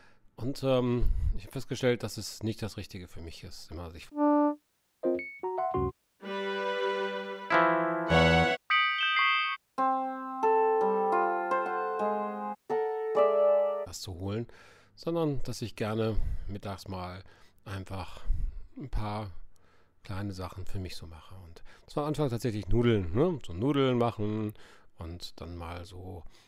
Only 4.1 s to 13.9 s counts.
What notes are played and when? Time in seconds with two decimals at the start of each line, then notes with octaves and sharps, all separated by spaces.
4.14 D4
5.03 C4 F4 A#4 C5 D#5
5.19 C#7
5.43 F#4 A#5
5.58 E5 F#5 C6
5.74 G1 C#2 F#2 C3 F#4 C6
6.22 G3 B4
7.50 E3 F3 E4
8.10 E2 C#5 E5 F#5
8.70 D#6 G6 B6 C#7 D7 F#7
8.99 G6 E7 G7
9.16 C#6 B6 C7
9.78 C4
10.43 A4
10.81 G3
11.12 F4
11.51 C5
11.66 F#5
11.99 G#3
12.70 A4 A#4 F#5
13.15 G#3 D5 E5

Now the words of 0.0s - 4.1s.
Und ähm, ich habe festgestellt, dass es nicht das Richtige für mich ist, immer sich